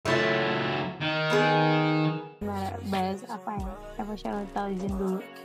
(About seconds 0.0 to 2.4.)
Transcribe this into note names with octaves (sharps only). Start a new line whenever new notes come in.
C#2 F#3 A3 E4 F4
D#3
A#3 B3 G#4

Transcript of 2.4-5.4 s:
bahas apa ya emotional intelligence dulu